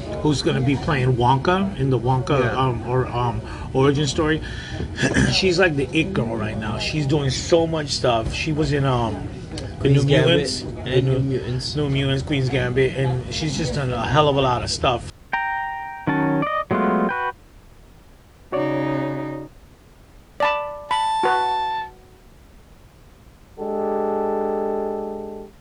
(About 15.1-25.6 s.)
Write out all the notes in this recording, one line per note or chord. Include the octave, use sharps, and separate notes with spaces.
G5 A#5
D#3 F#3 C#4 A5
D5 D#5
F#3 G#3 A3 B3 F4
F#4 B4 G5
C#3 D#4 F#4 C#5 D5
D5 A5 B5
A5 B5
F#4 B4
G#3 D4 G4 A4